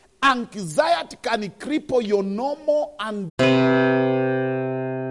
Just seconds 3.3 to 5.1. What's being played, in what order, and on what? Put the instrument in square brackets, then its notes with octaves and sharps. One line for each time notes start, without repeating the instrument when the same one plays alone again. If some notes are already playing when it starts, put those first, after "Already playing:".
[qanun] C3 B4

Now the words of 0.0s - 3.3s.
Anxiety can cripple your normal and